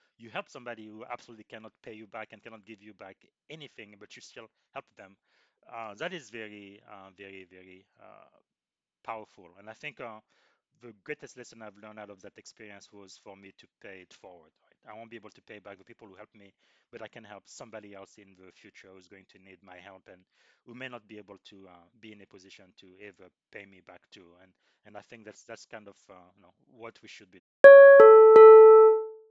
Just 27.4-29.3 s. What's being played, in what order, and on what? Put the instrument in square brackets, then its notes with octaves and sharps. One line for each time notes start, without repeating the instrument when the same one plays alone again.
[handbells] C#5
A4
A4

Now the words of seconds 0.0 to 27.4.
you help somebody who absolutely cannot pay you back and cannot give you back anything, but you still help them, uh, that is very, uh, very, very uh, powerful. And I think uh, the greatest lesson I've learned out of that experience was for me to pay it forward. Right? I won't be able to pay back the people who helped me, but I can help somebody else in the future who's going to need my help and who may not be able to uh, be in a position to ever pay me back too. And and I think that's that's kind of uh, you know what we should be